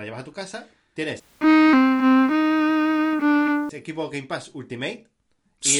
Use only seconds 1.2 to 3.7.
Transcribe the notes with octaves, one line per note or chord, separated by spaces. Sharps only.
D#4
C4
C4
D#4
D4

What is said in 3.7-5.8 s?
Xbox Game Pass Ultimate y